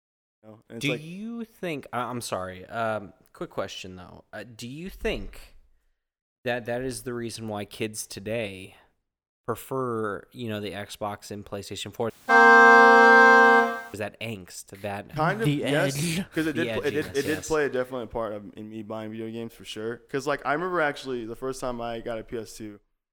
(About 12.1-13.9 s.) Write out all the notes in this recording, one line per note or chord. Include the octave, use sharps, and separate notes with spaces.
A#3 C4 C5